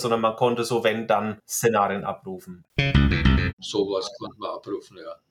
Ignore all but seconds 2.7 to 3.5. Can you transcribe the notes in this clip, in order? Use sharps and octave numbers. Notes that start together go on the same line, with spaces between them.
C#3
C#2
E2
C2
F2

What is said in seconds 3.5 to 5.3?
Sowas konnte man abrufen, ja.